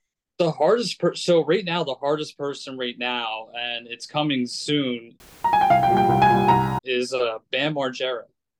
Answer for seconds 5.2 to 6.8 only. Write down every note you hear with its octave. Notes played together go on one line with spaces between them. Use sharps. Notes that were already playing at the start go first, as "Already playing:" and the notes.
A#5
G#5
G5
C2 F5
G5
A#2 G3
G5
C2
G#5
A#2 G3
C2 A#5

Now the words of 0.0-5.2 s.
The hardest per so right now, the hardest person right now, and it's coming soon,